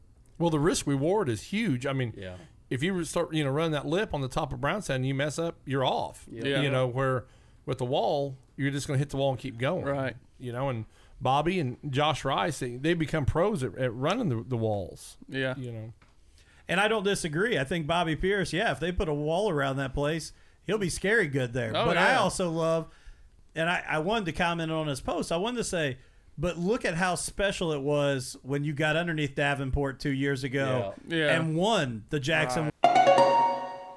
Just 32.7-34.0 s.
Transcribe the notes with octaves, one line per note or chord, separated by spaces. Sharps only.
F5
F#5
C#5
A#5